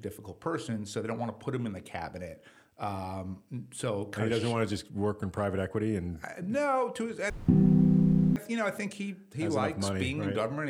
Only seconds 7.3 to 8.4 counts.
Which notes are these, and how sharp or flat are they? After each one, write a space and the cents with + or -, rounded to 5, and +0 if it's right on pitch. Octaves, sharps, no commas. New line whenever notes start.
D#3 +45 G3 -35 B3 +35